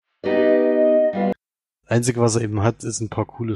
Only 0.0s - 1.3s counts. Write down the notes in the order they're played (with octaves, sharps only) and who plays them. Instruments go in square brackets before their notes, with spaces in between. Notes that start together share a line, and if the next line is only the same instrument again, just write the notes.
[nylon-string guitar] B3 D#4 G4 B4 D5 [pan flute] D#5
[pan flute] D#5
[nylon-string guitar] G3 B3 F4 B4 [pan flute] F5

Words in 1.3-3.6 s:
Einzige, was er eben hat, ist ein paar coole